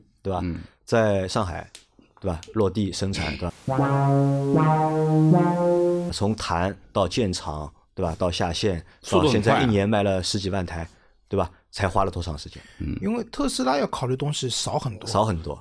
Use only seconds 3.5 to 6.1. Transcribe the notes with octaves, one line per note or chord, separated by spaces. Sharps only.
C3
C#3
D#3
F3